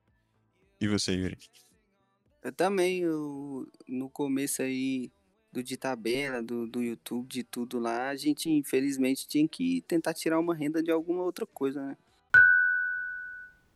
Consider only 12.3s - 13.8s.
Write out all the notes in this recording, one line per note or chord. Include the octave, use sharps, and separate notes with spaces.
F#6 G6